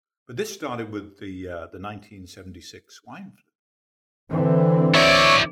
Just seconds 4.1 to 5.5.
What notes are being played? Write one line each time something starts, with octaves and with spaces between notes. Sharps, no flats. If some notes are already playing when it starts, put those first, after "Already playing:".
D3 E3 C4
E4 C#5 D5 E5 C#6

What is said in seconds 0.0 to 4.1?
But this started with the, uh, the 1976 swine flu.